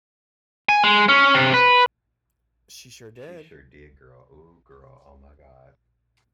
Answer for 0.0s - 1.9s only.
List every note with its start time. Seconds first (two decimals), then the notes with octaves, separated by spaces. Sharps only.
0.69 G#5
0.84 G#3
1.09 C#4
1.34 C3
1.54 B4